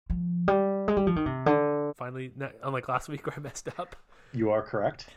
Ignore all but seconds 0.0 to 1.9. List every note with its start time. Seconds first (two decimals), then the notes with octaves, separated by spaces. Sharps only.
0.10 F3
0.48 G3
0.88 G#3
0.97 G3
1.07 F3
1.16 D#3
1.26 C3
1.46 D3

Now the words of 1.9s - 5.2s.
Finally, not, unlike last week where I messed up. You are correct.